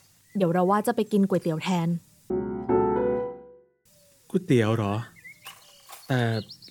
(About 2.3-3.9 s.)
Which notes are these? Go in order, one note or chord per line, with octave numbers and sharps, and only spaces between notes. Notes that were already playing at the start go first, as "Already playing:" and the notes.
Already playing: C#2 B2 F#3
C#2 B2 F#3 A4
B4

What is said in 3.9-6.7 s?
ก๋วยเตี๋ยวเหรอแต่แต่